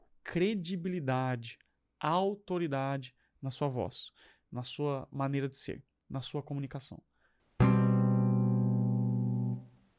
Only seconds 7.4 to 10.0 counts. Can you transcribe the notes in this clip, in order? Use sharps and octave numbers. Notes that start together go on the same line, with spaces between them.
B2 G3 C4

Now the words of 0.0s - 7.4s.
credibilidade, autoridade na sua voz, na sua maneira de ser, na sua comunicação.